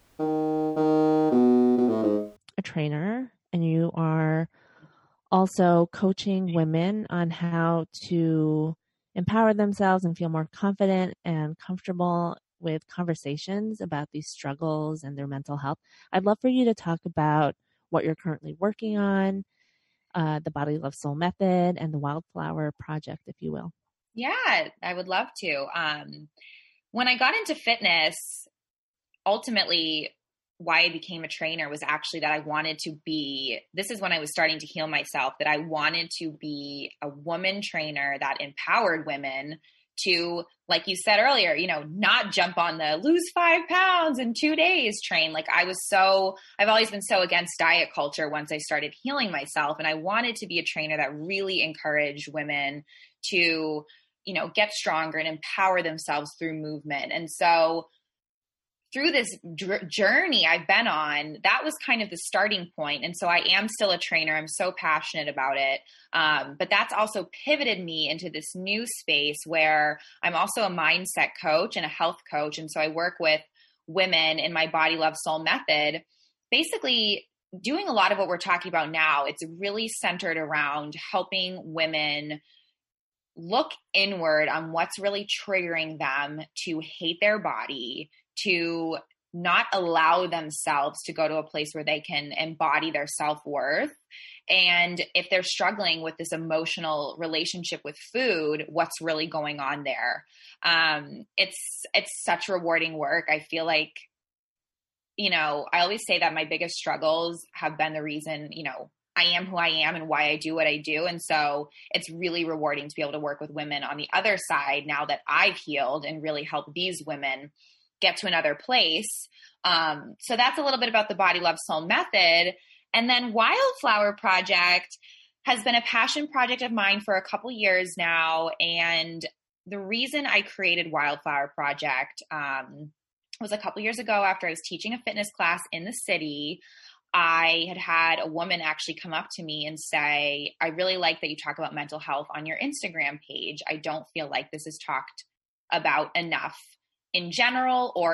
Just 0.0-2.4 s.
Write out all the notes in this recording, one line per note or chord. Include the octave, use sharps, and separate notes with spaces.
D#3
D#3
B2
B2
A2
G#2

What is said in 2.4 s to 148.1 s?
a trainer and you are also coaching women on how to empower themselves and feel more confident and comfortable with conversations about these struggles and their mental health. I'd love for you to talk about what you're currently working on uh, the Body Love Soul Method and the Wildflower Project, if you will. Yeah, I would love to. Um, when I got into fitness, ultimately, why I became a trainer was actually that I wanted to be, this is when I was starting to heal myself, that I wanted to be a woman trainer that empowered women to, like you said earlier, you know, not jump on the lose five pounds in two days train. Like I was so, I've always been so against diet culture once I started healing myself. And I wanted to be a trainer that really encouraged women to, you know, get stronger and empower themselves through movement. And so, through this journey I've been on, that was kind of the starting point. And so I am still a trainer. I'm so passionate about it. Um, but that's also pivoted me into this new space where I'm also a mindset coach and a health coach. And so I work with women in my Body Love Soul method, basically doing a lot of what we're talking about now. It's really centered around helping women look inward on what's really triggering them to hate their body, to not allow themselves to go to a place where they can embody their self-worth. And if they're struggling with this emotional relationship with food what's really going on there? Um, it's it's such rewarding work. I feel like you know i always say that my biggest struggles have been the reason you know I am who I am and why I do what I do. And so it's really rewarding to be able to work with women on the other side now that I've healed and really help these women get to another place. Um, so that's a little bit about the Body Love Soul method. And then Wildflower Project has been a passion project of mine for a couple years now. And the reason I created Wildflower Project um, was a couple years ago after I was teaching a fitness class in the city. I had had a woman actually come up to me and say, I really like that you talk about mental health on your Instagram page. I don't feel like this is talked about enough in general or